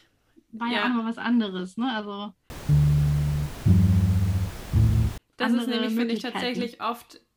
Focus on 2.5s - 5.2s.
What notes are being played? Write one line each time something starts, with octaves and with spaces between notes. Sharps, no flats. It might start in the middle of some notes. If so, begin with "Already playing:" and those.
D2 D3
E2 G2 F3 G3
A#1 D#2 A2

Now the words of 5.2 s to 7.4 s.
das ist nämlich, finde ich, tatsächlich oft